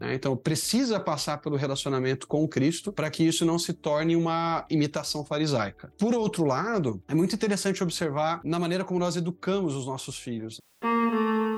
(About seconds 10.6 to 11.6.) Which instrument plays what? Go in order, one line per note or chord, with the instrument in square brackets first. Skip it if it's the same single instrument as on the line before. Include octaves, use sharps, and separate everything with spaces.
[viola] A#3
A3